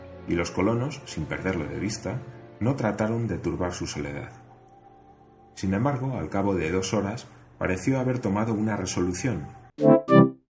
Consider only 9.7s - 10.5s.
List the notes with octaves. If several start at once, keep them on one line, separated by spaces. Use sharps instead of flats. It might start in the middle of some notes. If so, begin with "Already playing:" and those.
D3 A3 C4 E4
C3 E3 G3 D5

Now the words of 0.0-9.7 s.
y los colonos, sin perderlo de vista, no trataron de turbar su soledad. Sin embargo, al cabo de dos horas, pareció haber tomado una resolución